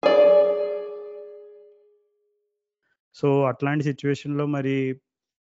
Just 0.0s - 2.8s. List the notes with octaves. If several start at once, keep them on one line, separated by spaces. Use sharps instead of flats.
G#4 D5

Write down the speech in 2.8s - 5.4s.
So అట్లాంటి సిట్యుయేషన్‌లో మరి